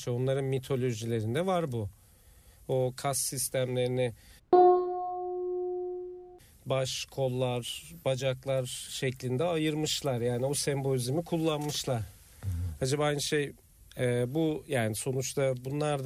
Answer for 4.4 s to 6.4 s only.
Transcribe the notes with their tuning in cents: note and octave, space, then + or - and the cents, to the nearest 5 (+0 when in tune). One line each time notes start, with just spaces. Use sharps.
F#4 -45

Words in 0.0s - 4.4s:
şey. Onların mitolojilerinde var bu. O kas sistemlerini